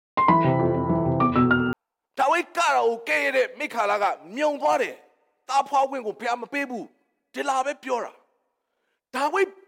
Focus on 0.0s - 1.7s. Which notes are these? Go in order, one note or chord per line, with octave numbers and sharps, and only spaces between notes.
C6
E3 B5
C3
F2
F2
E3
C3
E2 D6
B2 E6
F6